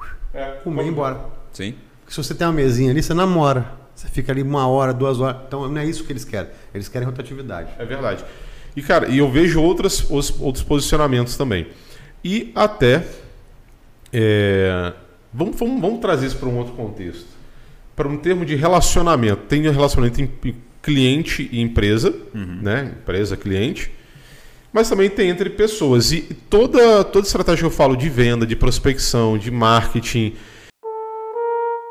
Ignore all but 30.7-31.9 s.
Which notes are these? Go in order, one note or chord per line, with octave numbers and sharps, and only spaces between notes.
A4
A#4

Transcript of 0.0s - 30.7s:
É, comer e ir embora. Sim. Porque se você tem uma mesinha ali, você namora. Você fica ali uma hora, duas horas. Então não é isso que eles querem. Eles querem rotatividade. É verdade. E, cara, e eu vejo outras, os- outros posicionamentos também. E até. é, vamos, vamos, vamos trazer isso para um outro contexto. Para um termo de relacionamento. Tem relacionamento em cliente e empresa, né? Empresa, cliente. Mas também tem entre pessoas. E toda, toda estratégia que eu falo de venda, de prospecção, de marketing